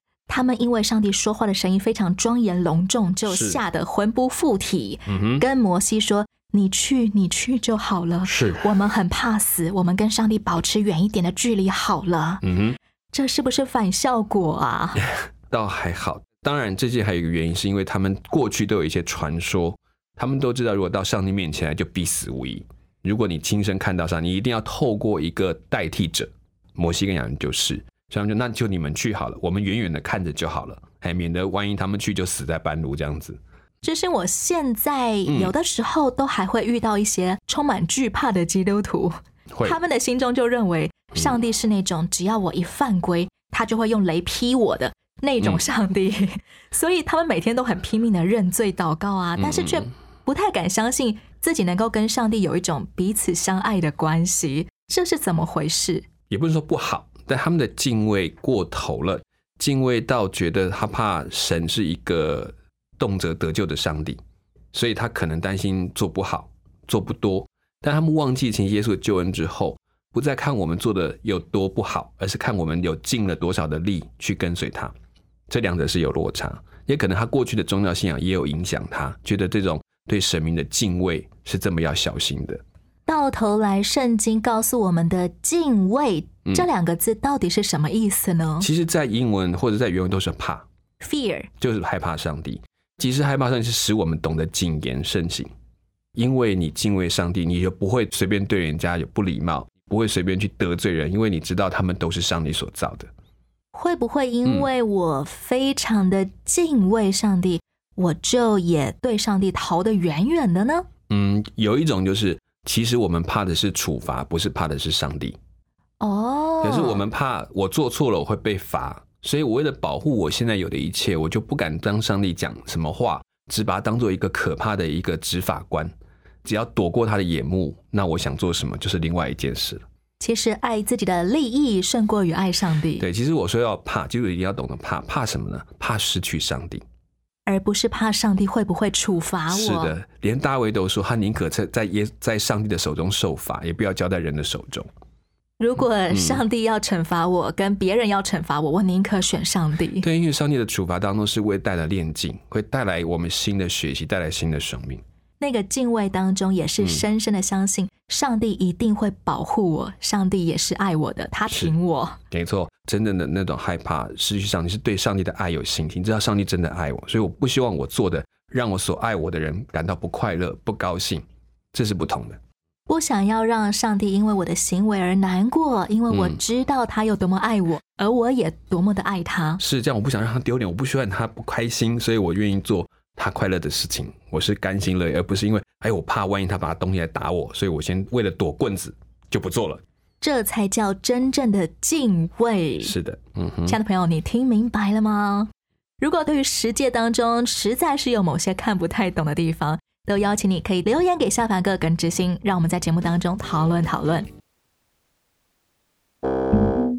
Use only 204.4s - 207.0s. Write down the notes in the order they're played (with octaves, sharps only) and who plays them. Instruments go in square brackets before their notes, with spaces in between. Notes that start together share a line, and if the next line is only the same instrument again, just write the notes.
[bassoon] C2
[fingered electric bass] G1 G#3 A3
B3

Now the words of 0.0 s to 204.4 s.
他们因为上帝说话的声音非常庄严隆重，就吓得魂不附体，跟摩西说：“你去，你去就好了。”是我们很怕死，我们跟上帝保持远一点的距离好了。嗯哼，这是不是反效果啊？倒还好，当然这些还有一个原因，是因为他们过去都有一些传说，他们都知道，如果到上帝面前来，就必死无疑。如果你亲身看到上，你一定要透过一个代替者，摩西跟亚伦就是，所以他们就那就你们去好了，我们远远的看着就好了，还免得万一他们去就死在半路这样子。就是我现在有的时候都还会遇到一些充满惧怕的基督徒，他们的心中就认为上帝是那种只要我一犯规，他就会用雷劈我的。那种上帝，所以他们每天都很拼命的认罪祷告啊，但是却不太敢相信自己能够跟上帝有一种彼此相爱的关系，这是怎么回事？也不是说不好，但他们的敬畏过头了，敬畏到觉得他怕神是一个动辄得救的上帝，所以他可能担心做不好、做不多，但他们忘记从耶稣的救恩之后。不再看我们做的有多不好，而是看我们有尽了多少的力去跟随他。这两者是有落差，也可能他过去的宗教信仰也有影响他，觉得这种对神明的敬畏是这么要小心的。到头来，圣经告诉我们的“敬畏”这两个字到底是什么意思呢？其实，在英文或者在原文都是怕 （fear），就是害怕上帝。其实害怕上帝是使我们懂得谨言慎行，因为你敬畏上帝，你就不会随便对人家有不礼貌。不会随便去得罪人，因为你知道他们都是上帝所造的。会不会因为我非常的敬畏上帝，我就也对上帝逃得远远的呢？嗯，有一种就是，其实我们怕的是处罚，不是怕的是上帝。哦，可是我们怕我做错了我会被罚，所以我为了保护我现在有的一切，我就不敢当上帝讲什么话，只把它当做一个可怕的一个执法官。只要躲过他的眼目，那我想做什么就是另外一件事了。其实爱自己的利益胜过于爱上帝。对，其实我说要怕，就一定要懂得怕。怕什么呢？怕失去上帝，而不是怕上帝会不会处罚我。是的，连大卫都说，他宁可在在耶在上帝的手中受罚，也不要交在人的手中。如果上帝要惩罚我，跟别人要惩罚我，我宁可选上帝。对，因为上帝的处罚当中是会带来炼净，会带来我们新的学习，带来新的生命。那个敬畏当中，也是深深的相信上帝一定会保护我，上帝也是爱我的，他挺我。没错，真正的那种害怕失去上帝，是对上帝的爱有信心，知道上帝真的爱我，所以我不希望我做的让我所爱我的人感到不快乐、不高兴，这是不同的。不想要让上帝因为我的行为而难过，因为我知道他有多么爱我，而我也多么的爱他。是这样，我不想让他丢脸，我不希望他不开心，所以我愿意做他快乐的事情。我是甘心乐意，而不是因为哎，我怕万一他把东西来打我，所以我先为了躲棍子就不做了。这才叫真正的敬畏。是的，嗯哼，亲爱的朋友，你听明白了吗？如果对于十诫当中实在是有某些看不太懂的地方，都邀请你可以留言给下凡哥跟知心，让我们在节目当中讨论讨论。